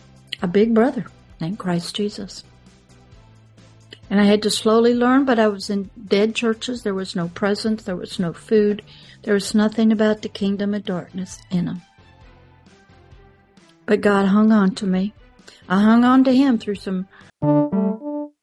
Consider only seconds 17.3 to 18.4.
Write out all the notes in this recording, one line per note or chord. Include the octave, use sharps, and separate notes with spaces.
D3 D4
G3 A3
D4